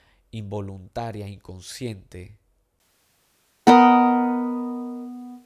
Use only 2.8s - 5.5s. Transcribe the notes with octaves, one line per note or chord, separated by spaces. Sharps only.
B3 A#4 D#5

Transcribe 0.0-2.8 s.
involuntaria, inconsciente,